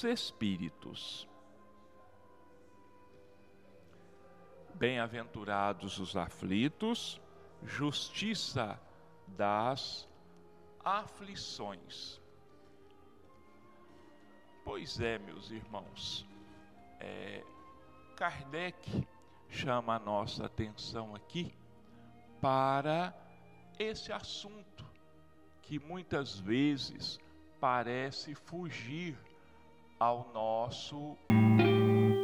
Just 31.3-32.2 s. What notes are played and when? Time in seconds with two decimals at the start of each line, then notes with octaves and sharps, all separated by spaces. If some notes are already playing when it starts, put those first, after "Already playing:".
Already playing: A2 G3
31.59 F4
31.65 G4